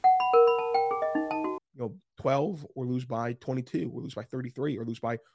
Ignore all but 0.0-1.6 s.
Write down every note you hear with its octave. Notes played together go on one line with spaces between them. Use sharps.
F#5
B5
A#4
B5
A5
G5
G#4
D#5
D#4
A5
F#4